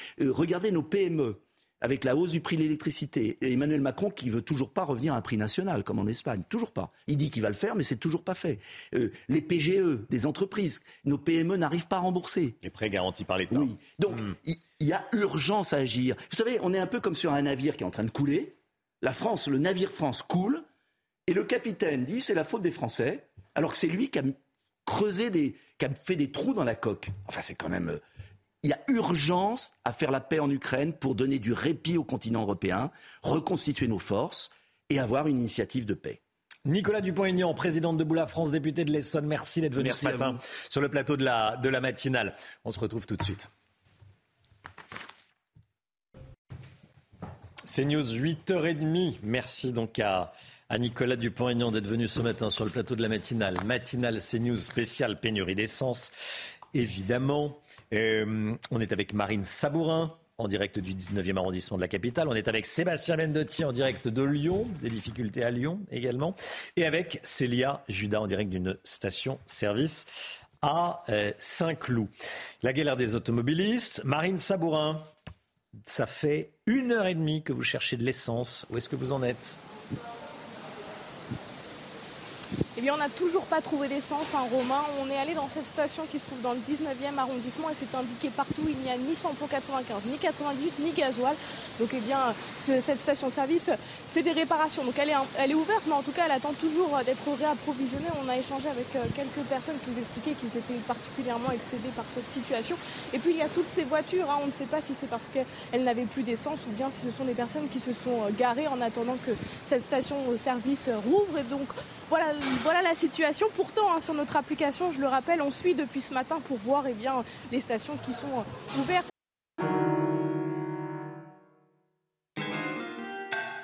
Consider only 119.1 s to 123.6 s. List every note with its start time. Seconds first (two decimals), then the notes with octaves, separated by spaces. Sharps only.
119.58 D3 D#3 F#3 E4
122.37 D#3 G#3 A4 B4 G#5
122.50 D4 D#4 F4 F#4 C5
122.76 A#3 F4
122.98 G4
123.32 F#4 E5 F5 A5 G6
123.45 G#5